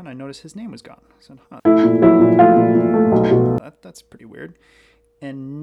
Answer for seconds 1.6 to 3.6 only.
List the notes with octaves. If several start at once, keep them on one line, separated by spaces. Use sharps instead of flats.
A3 E4
A#2
F#3 E4
A#2
A3 F4
A#2
A#2
A3
B1
B2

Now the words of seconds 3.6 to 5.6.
that, that's pretty weird. And